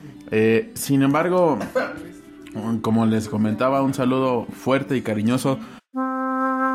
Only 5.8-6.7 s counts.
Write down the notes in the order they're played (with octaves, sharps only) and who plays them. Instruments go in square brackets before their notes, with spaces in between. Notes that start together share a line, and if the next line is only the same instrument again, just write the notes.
[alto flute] C4